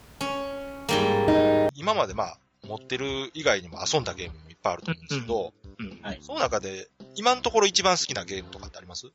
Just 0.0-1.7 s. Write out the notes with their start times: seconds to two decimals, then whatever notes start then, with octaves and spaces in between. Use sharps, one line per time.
0.21 C#4
0.89 G#2 G3 A#3
1.28 D#4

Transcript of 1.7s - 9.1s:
今までまあ、持ってる以外にも遊んだゲームもいっぱいあると思うんですけど、うん。はいその中で、今のところ一番好きなゲームとかってあります？